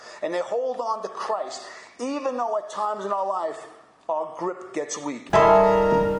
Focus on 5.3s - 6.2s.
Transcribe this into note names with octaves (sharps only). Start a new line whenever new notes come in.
G2 E4 A4 A#4 D#5 E5 G#5 C6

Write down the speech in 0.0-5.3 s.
and they hold on to Christ, even though at times in our life our grip gets weak.